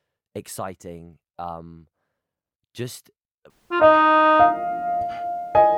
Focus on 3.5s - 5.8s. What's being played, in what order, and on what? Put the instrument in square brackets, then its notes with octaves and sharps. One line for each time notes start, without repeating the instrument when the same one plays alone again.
[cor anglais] F4
[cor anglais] D#4 [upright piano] D#5
[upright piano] F5
D#5 G#5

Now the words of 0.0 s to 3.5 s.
exciting. Um, just